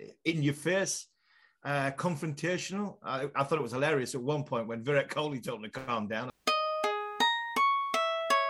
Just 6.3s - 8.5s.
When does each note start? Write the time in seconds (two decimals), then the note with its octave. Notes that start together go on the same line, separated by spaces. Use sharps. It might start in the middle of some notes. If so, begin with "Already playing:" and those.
6.47 D#5
6.84 G#4
7.20 A#5
7.56 C#6
7.94 E5
8.30 C#5